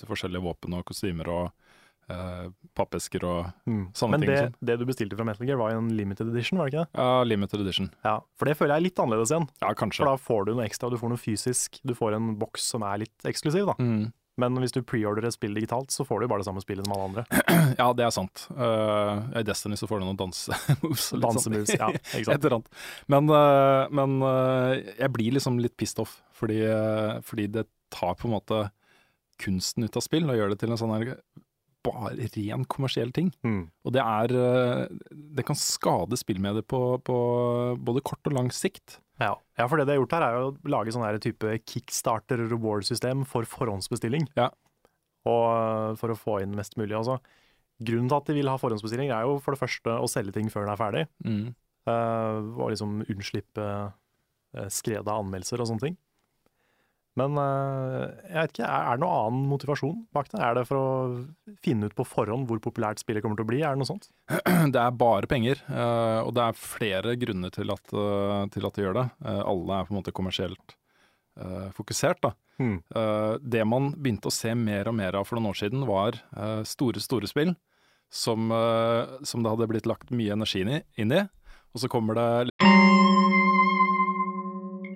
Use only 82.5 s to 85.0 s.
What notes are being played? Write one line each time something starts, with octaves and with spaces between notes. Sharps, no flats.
F#3 G3 A#5 C6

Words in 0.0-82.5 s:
forskjellige våpen og kostymer og eh, pappesker og Sånne Men ting det, det du bestilte fra Metal Gear var en limited edition, var det ikke det? ja, limited edition. Ja, For det føler jeg er litt annerledes igjen. Ja, kanskje. For da får du noe ekstra, du får noe fysisk. Du får en boks som er litt eksklusiv, da. Mm. Men hvis du preorderer et spill digitalt, så får du jo bare det samme spillet som alle andre. Ja, det er sant. Uh, I Destiny så får du noen dansemoves. sånn. Dansemus, ja, ikke sant. Men, uh, men uh, jeg blir liksom litt pissed off, fordi, fordi det tar på en måte kunsten ut av spill og gjør det til en sånn her bare ren kommersiell ting. Mm. Og det er eh, Det kan skade spillmediet på, på både kort og lang sikt. Ja. ja, for det de har gjort her, er jo å lage sånn type kickstarter reward-system for forhåndsbestilling. Ja. Og øh, for å få inn mest mulig. Altså, grunnen til at de vil ha forhåndsbestilling, er jo for det første å selge ting før den er ferdig. Mm. Uh, og liksom unnslippe uh, skred av anmeldelser og sånne ting. Men øh, jeg vet ikke, er, det noe annen motivasjon bak det? Er det for å finne ut på forhånd hvor populært spillet kommer til å bli? Er det noe sånt? Det er bare penger, eh, og det er flere grunner til at, eh, til at de gjør det. Eh, alle er på en måte kommersielt eh, fokusert. da. Hmm. Eh, det man begynte å se mer og mer av for noen år siden, var eh, store, store spill som, eh, som det hadde blitt lagt mye energi inn i. Og så kommer det